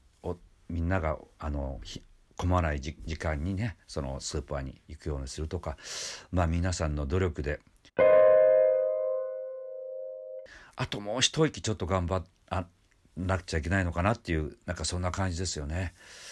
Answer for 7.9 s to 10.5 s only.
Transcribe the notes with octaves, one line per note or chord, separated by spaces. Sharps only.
B4 C5 D#5